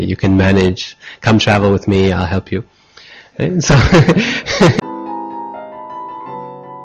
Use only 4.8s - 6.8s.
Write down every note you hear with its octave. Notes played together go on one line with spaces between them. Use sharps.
A2 E3 G#3 C4 A5 B5
G#5 A#5
G#5 A#5
D#5 F5
A5 B5
A5 B5
A5 B5
C6
C#3 F#3 B3 A5 B5
A5 B5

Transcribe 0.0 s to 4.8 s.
You can manage. Come travel with me, I'll help you. Right? So,